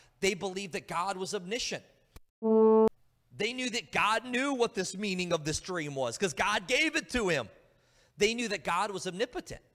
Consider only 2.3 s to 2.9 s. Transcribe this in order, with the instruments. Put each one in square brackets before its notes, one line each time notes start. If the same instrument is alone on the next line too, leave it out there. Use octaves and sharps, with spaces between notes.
[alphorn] A3